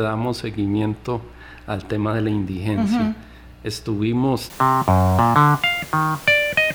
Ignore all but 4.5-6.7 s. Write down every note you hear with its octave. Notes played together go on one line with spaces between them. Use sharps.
C3
F#2
A#2
D3
F5
D#3
D5
D#5